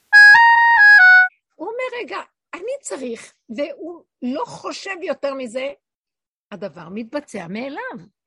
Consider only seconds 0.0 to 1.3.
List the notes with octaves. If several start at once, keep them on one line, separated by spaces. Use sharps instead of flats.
G#5
A#5
A#5
G#5
F#5